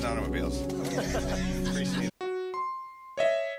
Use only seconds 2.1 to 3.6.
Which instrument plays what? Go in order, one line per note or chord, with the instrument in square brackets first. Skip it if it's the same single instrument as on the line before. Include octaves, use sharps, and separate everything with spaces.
[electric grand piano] F#4
C6
C#5 D#5 E5